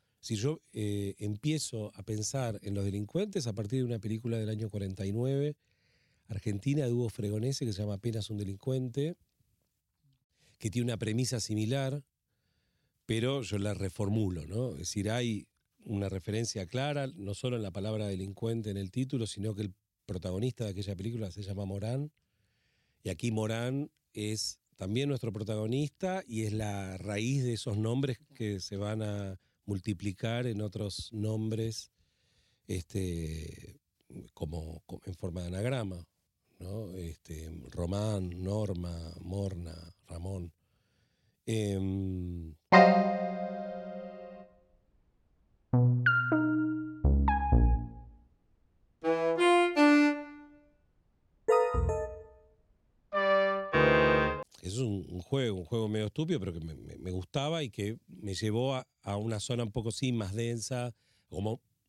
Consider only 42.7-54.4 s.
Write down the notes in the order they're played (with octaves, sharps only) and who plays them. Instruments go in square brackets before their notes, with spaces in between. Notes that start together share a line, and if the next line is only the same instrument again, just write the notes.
[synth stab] F#3 G3 C5 D#5 F5
[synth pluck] B2
F6
D#4
C#2
G#5
A#1
[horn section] E3
F4
D4
[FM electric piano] A4 B4 F5 A#5 D#6
B1 E2 A#4
A4 D#5
[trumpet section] G3 D5
[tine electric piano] D2 C#6 [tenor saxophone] D#3 [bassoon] E3 [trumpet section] G#4 C5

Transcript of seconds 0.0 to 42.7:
Si yo eh, empiezo a pensar en los delincuentes a partir de una película del año 49, argentina de Hugo Fregonese, que se llama Apenas un delincuente, que tiene una premisa similar, pero yo la reformulo, ¿no? Es decir, hay una referencia clara, no solo en la palabra delincuente en el título, sino que el protagonista de aquella película se llama Morán, y aquí Morán es también nuestro protagonista y es la raíz de esos nombres que se van a multiplicar en otros nombres este, como, en forma de anagrama. ¿no? Este, Román, Norma, Morna, Ramón. Em,